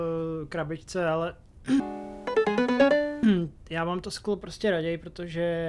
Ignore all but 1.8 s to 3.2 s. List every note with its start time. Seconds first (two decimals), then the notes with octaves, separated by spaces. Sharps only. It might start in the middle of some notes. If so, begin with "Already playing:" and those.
Already playing: G#3 D4 F#4
2.27 B4
2.36 A4
2.46 G#3 G#4
2.58 B3 B4
2.68 B3 B4
2.80 C#4 C#5
2.91 D4 D5